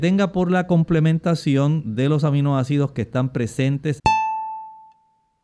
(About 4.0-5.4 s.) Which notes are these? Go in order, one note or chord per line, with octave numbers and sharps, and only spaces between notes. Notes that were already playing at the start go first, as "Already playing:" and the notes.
A5